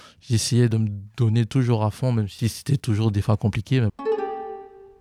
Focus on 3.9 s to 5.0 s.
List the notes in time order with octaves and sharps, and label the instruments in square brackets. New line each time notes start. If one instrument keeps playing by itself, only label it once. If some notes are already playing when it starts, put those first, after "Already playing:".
[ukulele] C#4
A4
G#4
G4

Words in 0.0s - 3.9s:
j'essayais de me donner toujours à fond, même si c'était toujours des fois compliqué, mais